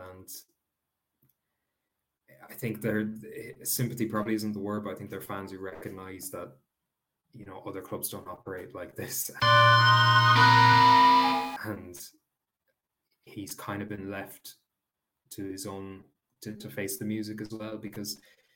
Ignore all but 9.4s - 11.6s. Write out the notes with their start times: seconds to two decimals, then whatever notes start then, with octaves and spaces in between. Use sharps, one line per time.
9.42 A#2 D5 C6 F#6
9.79 D#4
10.36 C4 A#4 A#5 B5
11.23 G#5